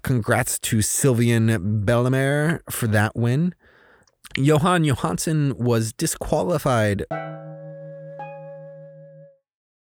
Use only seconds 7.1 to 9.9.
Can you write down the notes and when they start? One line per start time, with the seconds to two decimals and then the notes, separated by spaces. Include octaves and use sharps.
7.11 D#3 C#5 E5 F#5 G5
8.19 G#5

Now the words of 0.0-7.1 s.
congrats to Sylvain Bellemare for that win. Jóhann Jóhannsson was disqualified